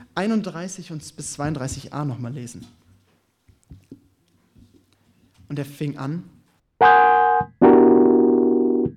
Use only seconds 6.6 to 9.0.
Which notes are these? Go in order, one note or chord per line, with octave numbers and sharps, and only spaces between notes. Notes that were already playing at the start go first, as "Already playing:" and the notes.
A#4 F#5 G#5 C6 D#6 G6
B3 D4 E4 F#4 G4 A#4